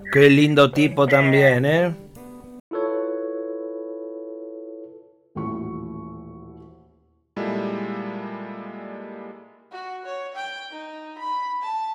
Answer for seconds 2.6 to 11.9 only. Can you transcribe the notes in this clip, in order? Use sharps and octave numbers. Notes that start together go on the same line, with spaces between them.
E4 F4 A4 B4 C#5
D#1 A1 E4 F#4 C#6
A#2 G3 G#3 E4 A4
F#4
C#5
G5
D#4
B5
A5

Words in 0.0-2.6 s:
Qué lindo tipo este, también, ¿eh?